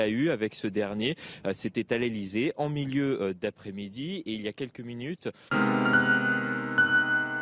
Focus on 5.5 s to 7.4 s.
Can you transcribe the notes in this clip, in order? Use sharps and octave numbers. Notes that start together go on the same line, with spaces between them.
C3 D#3 G#3 B3 F6
F6
F#6
F#6